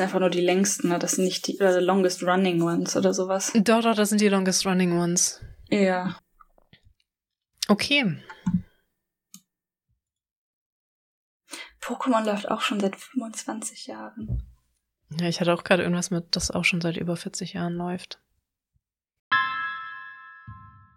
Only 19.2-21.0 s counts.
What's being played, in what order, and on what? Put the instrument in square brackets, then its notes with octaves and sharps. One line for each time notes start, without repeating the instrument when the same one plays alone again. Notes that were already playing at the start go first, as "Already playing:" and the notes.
[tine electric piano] C6 E6 G#6 A6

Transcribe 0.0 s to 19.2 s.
sind einfach nur die längsten, ne? Das sind nicht die oder the longest running ones oder sowas. Doch, doch, das sind die longest running ones. Ja. Okay. Pokémon läuft auch schon seit 25 Jahren. Ja, ich hatte auch gerade irgendwas mit, das auch schon seit über 40 Jahren läuft.